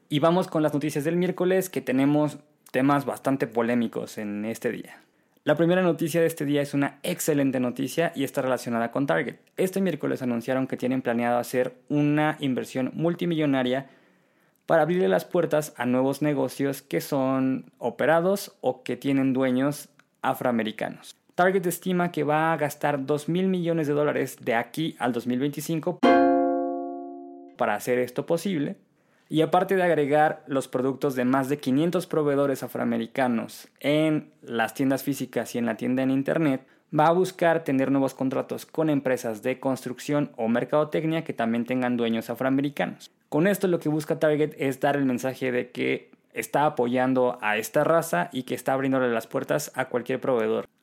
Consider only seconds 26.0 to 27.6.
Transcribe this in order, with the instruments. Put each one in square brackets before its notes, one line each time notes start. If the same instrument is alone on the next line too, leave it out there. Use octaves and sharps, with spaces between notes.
[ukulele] C#4 F4 C5